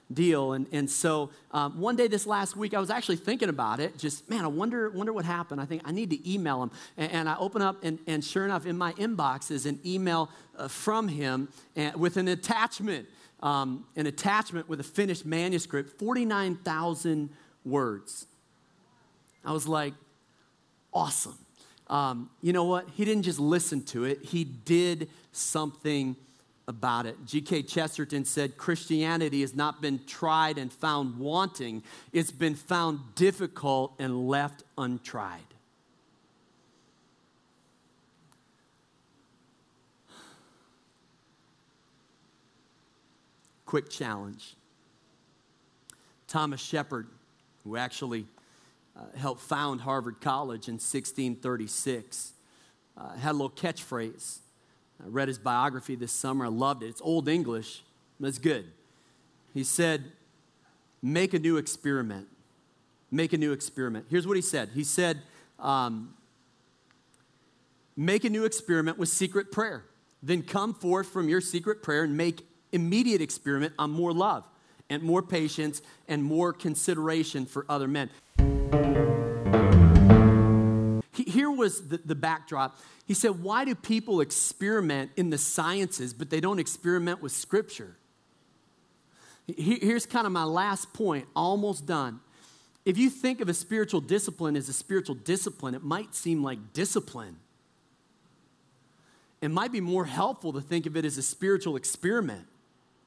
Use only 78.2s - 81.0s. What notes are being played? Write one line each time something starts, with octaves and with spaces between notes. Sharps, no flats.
C#3
D3
C#3
A#2
G2
A2
G2
F2
E2
G2
A2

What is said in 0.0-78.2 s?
deal. And, and so um, one day this last week, I was actually thinking about it. Just, man, I wonder, wonder what happened. I think I need to email him. And, and I open up, and, and sure enough, in my inbox is an email uh, from him with an attachment, um, an attachment with a finished manuscript, 49,000 words. I was like, awesome um, you know what? He didn't just listen to it, he did something about it. G.K. Chesterton said Christianity has not been tried and found wanting, it's been found difficult and left untried. Quick challenge. Thomas Shepard, who actually uh, helped found Harvard College in 1636. Uh, had a little catchphrase. I read his biography this summer. I loved it. It's old English, but it's good. He said, Make a new experiment. Make a new experiment. Here's what he said He said, um, Make a new experiment with secret prayer. Then come forth from your secret prayer and make immediate experiment on more love and more patience and more consideration for other men.